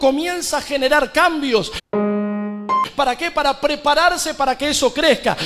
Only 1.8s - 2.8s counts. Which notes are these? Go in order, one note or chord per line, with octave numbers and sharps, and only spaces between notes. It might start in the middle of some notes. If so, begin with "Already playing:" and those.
G#3
C6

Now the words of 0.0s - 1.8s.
comienza a generar cambios.